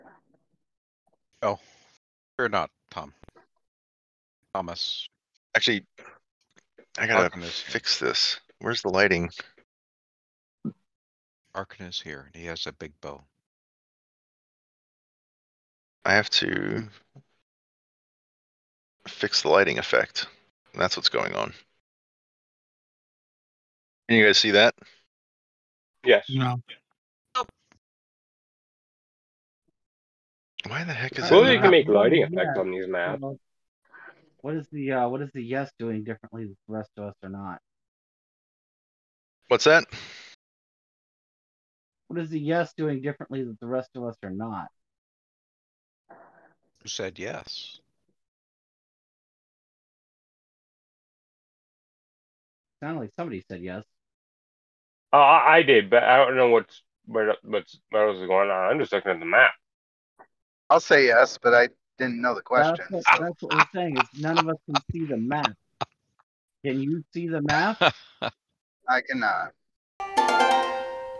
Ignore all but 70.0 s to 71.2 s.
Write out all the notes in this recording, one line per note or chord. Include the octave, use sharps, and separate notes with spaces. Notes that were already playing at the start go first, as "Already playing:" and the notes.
Already playing: G4 D5
F4 A5
F5
C5 G5
A#5
C5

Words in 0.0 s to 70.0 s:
Oh, you're not, Tom. Thomas. Actually, I gotta Arkin fix this. Where's the lighting? Arkin is here, and he has a big bow. I have to fix the lighting effect. That's what's going on. Can you guys see that? Yes. No. Why the heck is Well, it you can make lighting Yeah. on these maps. What is the uh, what is the yes doing differently than the rest of us or not? What's that? What is the yes doing differently that the rest of us are not? Who said yes? Sounded like somebody said yes. Uh, I I did, but I don't know what's what what's what was going on. I'm just looking at the map. I'll say yes, but I didn't know the question. That's what, that's what we're saying. Is none of us can see the map. Can you see the map? I cannot.